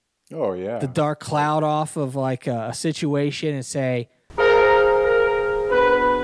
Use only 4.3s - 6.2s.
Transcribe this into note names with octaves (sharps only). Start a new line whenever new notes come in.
G#4 A#4 C5 F5 A5
A#4
B3 D4 F#4 B4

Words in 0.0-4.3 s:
oh yeah the dark cloud off of like a, a situation and say